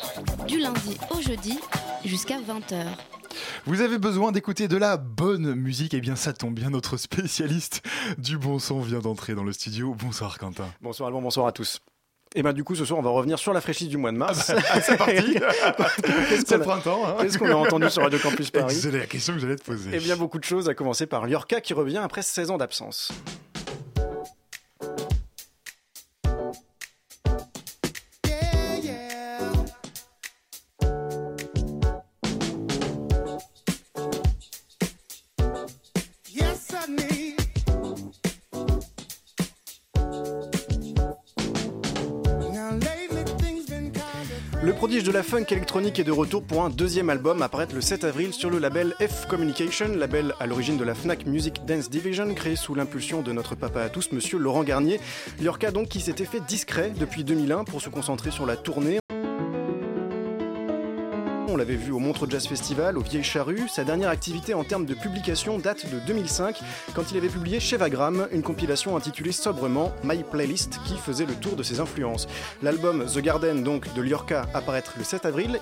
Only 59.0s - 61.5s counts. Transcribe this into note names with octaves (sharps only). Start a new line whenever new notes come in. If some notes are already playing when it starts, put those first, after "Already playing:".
A3
C#4
E3
B3
F#3
A3
F#3
A3
A3
E4
A3
D#4
A3
E4
G#3
C#4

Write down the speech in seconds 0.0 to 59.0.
Du lundi au jeudi jusqu'à 20h. Vous avez besoin d'écouter de la bonne musique, et eh bien ça tombe bien, notre spécialiste du bon son vient d'entrer dans le studio. Bonsoir Quentin. Bonsoir Alban, bonsoir à tous. Et eh bien du coup ce soir on va revenir sur la fraîchise du mois de mars. Ah bah, c'est parti C'est le printemps. Hein. Qu'est-ce qu'on a entendu sur Radio Campus Paris? C'est la question que j'allais te poser. Eh bien beaucoup de choses, à commencer par Liorca qui revient après 16 ans d'absence. De la funk électronique est de retour pour un deuxième album apparaître le 7 avril sur le label F Communication, label à l'origine de la Fnac Music Dance Division, créé sous l'impulsion de notre papa à tous, monsieur Laurent Garnier. Liorca donc qui s'était fait discret depuis 2001 pour se concentrer sur la tournée.